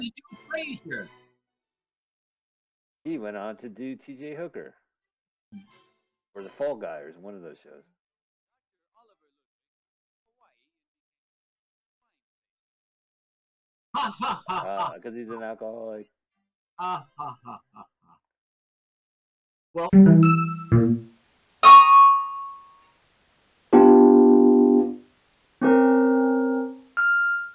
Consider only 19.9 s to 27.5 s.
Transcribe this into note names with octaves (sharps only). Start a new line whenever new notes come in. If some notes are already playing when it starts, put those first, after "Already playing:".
G3
E3
E6
A#2
A#5 C#6 D#6
B3 D4 F4 G4
C4 C#4 A#4
F6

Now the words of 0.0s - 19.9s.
to do Frasier. He went on to do TJ Hooker. Or the Fall Guy, or one of those shows. Ha ha ha ha uh, Because he's an alcoholic. ha ha ha ha. Well,